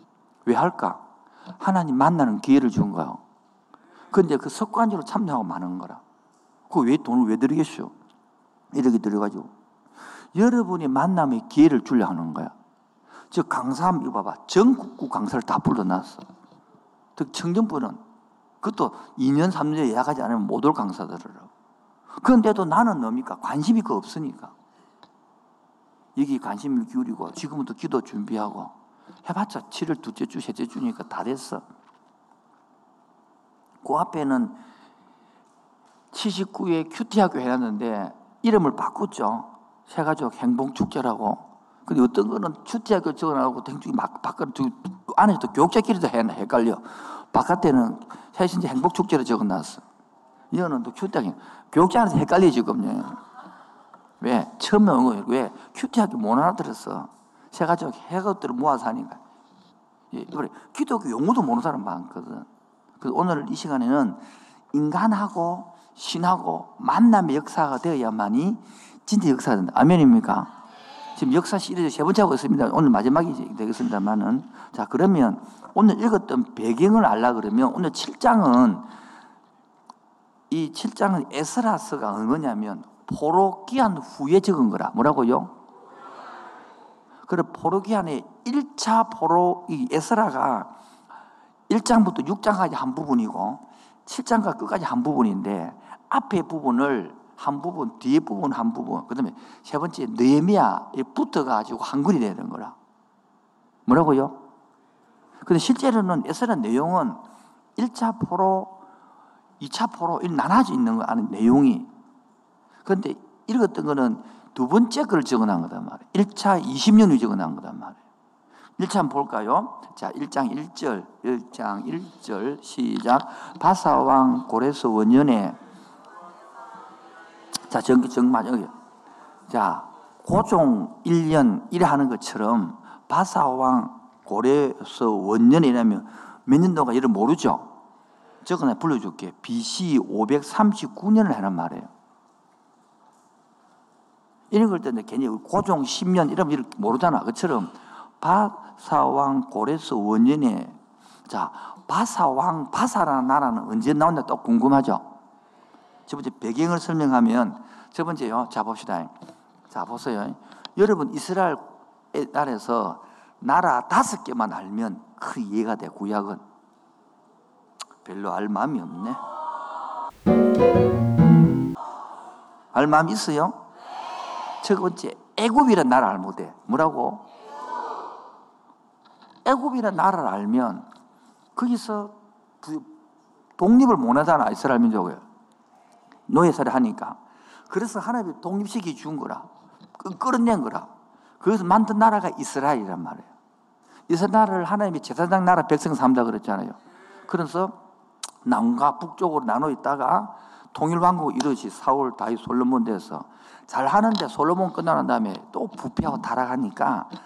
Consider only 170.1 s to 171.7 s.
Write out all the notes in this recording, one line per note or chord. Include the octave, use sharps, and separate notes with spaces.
G#3 A#3 F#4 A4 C5 D5
F4 G#4 B4 C5 D#5 F5
A2 F#4 C#5
A#2
E3 A3 A#3 E4
C3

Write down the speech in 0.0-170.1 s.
왜 할까? 하나님 만나는 기회를 준 거예요. 근데 그 습관적으로 참여하고 마는 거라. 그 왜 돈을 왜 드리겠어요? 이렇게 들어가지고. 여러분이 만남의 기회를 주려 하는 거야. 저 강사함 이거 봐봐. 전국구 강사를 다 불러놨어. 특 청정부는 그것도 2년, 3년 예약하지 않으면 못 올 강사들을. 그런데도 나는 뭡니까? 관심이 그 없으니까. 여기 관심을 기울이고 지금부터 기도 준비하고 해봤자 7월 둘째 주, 셋째 주니까 다 됐어. 그 앞에는 79회 큐티학교 해놨는데 이름을 바꿨죠. 세 가족 행복축제라고. 근데 어떤 거는 큐티학교 적어놔고 행축이 막 바깥, 안에 또 교육자끼리도 헷갈려. 바깥에는 새신지 행복축제로 적어놨어. 이거는 또 큐티학교. 교육자한테 헷갈려 지금요. 왜? 처음에 온. 왜? 큐티학교 못 알아들었어. 세가지고 해것들을 모아서 하니까. 예, 그래. 기독교 용어도 모르는 사람 많거든. 그래서 오늘 이 시간에는 인간하고 신하고 만남의 역사가 되어야만이 진짜 된다. 아멘입니까? 지금 역사 시리즈 세 번째 하고 있습니다. 오늘 마지막이 되겠습니다만은. 자, 그러면 오늘 읽었던 배경을 알라 그러면 오늘 7장은 이 7장은 에스라스가 뭐냐면 포로 기한 후에 적은 거라. 뭐라고요? 그래 포로 기한의 1차 포로 이 에스라가 1장부터 6장까지 한 부분이고 7장과 끝까지 한 부분인데 앞에 부분을 한 부분, 뒤에 부분 한 부분, 그 다음에 세 번째 느헤미야에 붙어가지고 한 권이 되는 거라. 뭐라고요? 근데 실제로는 에스라 내용은 1차 포로, 2차 포로, 이 나눠져 있는 거 아는 내용이. 그런데 읽었던 거는 두 번째 걸 적어놓은 거단 말이에요. 1차 20년 후 적어놓은 거단 말이에요. 1차 한번 볼까요? 자, 1장 1절, 1장 1절, 시작. 바사왕 고레스 원년에, 자, 정기, 정말, 여기. 자, 고종 1년, 이래 하는 것처럼 바사왕 고레스 원년이라면 몇 년도가 이를 모르죠? 저거 내가 불러줄게. BC 539년을 하는 말이에요. 이런 걸 때는 괜히 고종 10년 이러면 이렇게 모르잖아. 그처럼 바사왕 고레스 원년에 자 바사왕 바사라는 나라는 언제 나온다 또 궁금하죠. 첫 번째 배경을 설명하면 첫 번째요. 자 봅시다. 자 보세요. 여러분 이스라엘 나라에서 나라 다섯 개만 알면 그 이해가 돼. 구약은 별로 알 마음이 없네.